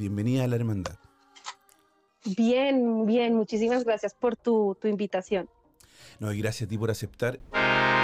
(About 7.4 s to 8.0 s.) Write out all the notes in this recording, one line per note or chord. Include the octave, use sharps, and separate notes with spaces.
C3 G#3 C4 D#4 F4 A#4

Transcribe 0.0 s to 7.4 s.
Bienvenida a la hermandad. Bien, bien, muchísimas gracias por tu, tu invitación. No, y gracias a ti por aceptar.